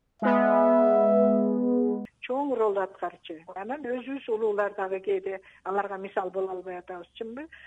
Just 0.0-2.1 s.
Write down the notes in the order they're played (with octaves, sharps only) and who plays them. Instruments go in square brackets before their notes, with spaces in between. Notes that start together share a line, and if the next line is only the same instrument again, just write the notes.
[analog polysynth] G#3 B3 [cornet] E5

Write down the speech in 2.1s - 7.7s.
чоң роль аткарчу анан өзүбүз улуулар дагы кээде аларга мисал боло албай атабыз чынбы.